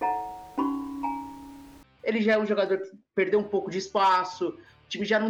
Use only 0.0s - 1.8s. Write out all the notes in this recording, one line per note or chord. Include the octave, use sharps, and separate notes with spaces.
E4 A4 C#5 F#5 A#5
C#4 D#4 F#4 B5 C#6
G#5 A#5